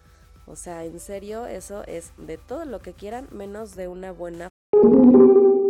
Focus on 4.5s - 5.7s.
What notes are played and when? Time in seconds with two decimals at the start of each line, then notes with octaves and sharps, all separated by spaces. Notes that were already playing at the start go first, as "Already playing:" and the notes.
4.73 G#4
4.83 A#3
4.94 C4
5.04 B3
5.14 G4